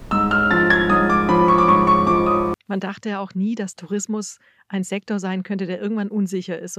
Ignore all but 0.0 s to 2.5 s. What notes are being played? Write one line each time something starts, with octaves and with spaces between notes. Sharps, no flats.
G#2 E6
F6
F3 A6
G#6
G#2 D#6
D6
F3 B5
C#6
D6
G#2 C#6
C#6
F3 D6
D#6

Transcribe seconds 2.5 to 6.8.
Man dachte ja auch nie, dass Tourismus ein Sektor sein könnte, der irgendwann unsicher ist